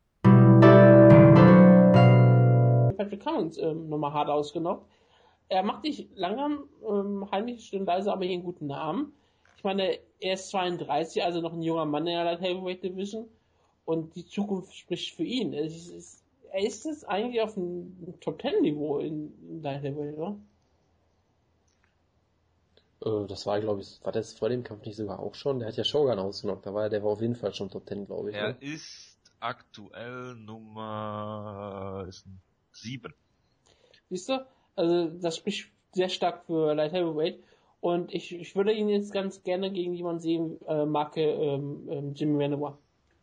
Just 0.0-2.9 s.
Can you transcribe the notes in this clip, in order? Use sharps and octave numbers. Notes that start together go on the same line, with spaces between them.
B2 G3 E4
E4 F#4 G4 A4 D5 E5
F#1 D#3 B3 D7
D4 A4 B4 C5 F5
F#4
B2 F5